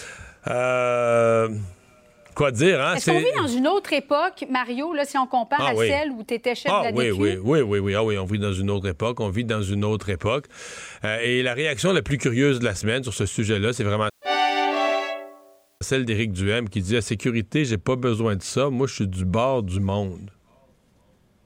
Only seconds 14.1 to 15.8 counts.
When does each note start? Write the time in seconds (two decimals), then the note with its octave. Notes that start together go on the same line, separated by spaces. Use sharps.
14.26 D4 G4 D5 F#5
14.72 C#5 E5